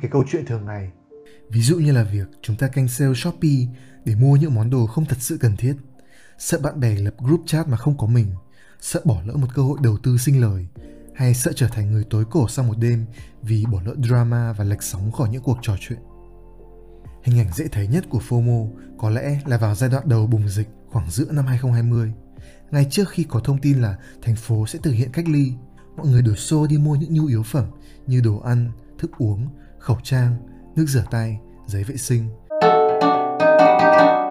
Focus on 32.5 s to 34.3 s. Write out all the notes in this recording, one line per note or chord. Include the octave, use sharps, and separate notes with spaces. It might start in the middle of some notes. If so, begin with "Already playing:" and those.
Already playing: D#4
C3 F#4 A4
C3
D4 F#4
C3
C3 D#4
D4 F#4
G3
D#4 G4
G3 G4
D4 F#4